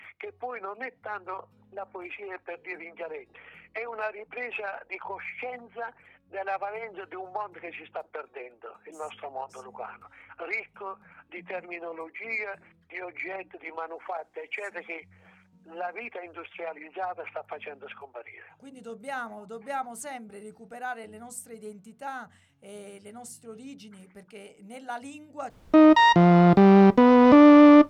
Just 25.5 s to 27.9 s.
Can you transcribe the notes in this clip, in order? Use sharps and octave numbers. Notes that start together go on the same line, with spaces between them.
D#4
A#5
F3
G3
B3
D4